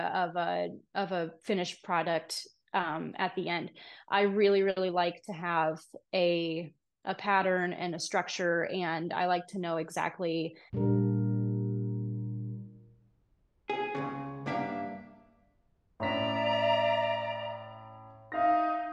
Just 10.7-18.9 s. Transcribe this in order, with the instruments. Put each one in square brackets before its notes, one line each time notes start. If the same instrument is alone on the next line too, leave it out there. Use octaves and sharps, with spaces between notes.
[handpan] A#2 G3 D4 A#4
[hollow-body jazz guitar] G#4
C#2 G2 C#3
G2 A#3 D4 E5 F5
[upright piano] A2 C#4 B6 [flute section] D5 E5 A#5
[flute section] D#4 [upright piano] E5 F5 A#6